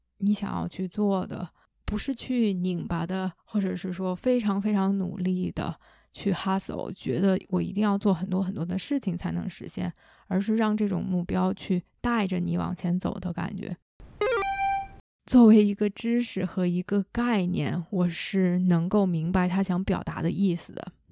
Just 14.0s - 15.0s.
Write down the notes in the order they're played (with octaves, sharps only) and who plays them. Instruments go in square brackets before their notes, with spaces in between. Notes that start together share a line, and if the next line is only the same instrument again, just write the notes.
[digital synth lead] G#4
C5
A#4
G4
G5